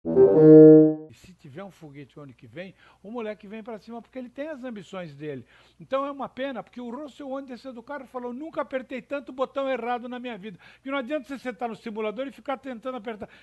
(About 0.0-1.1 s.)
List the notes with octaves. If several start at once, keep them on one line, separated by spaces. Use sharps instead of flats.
E2
C3
G2
D#3